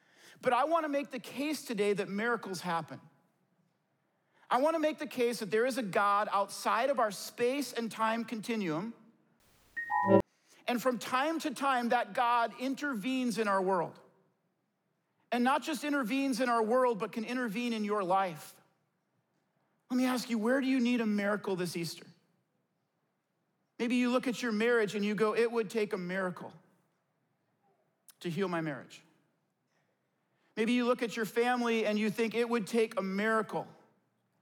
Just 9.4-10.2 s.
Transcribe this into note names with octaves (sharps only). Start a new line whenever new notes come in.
A#6
G#5 A5 B5
A2 G3